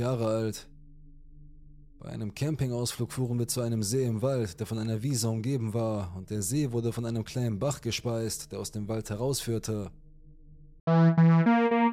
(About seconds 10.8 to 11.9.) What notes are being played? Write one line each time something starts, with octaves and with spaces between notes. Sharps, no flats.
E3
E3
A#3
A#3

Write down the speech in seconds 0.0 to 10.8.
Jahre alt. Bei einem Campingausflug fuhren wir zu einem See im Wald, der von einer Wiese umgeben war, und der See wurde von einem kleinen Bach gespeist, der aus dem Wald herausführte.